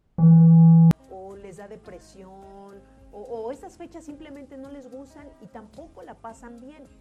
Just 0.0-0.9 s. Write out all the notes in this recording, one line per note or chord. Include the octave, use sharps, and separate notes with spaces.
E3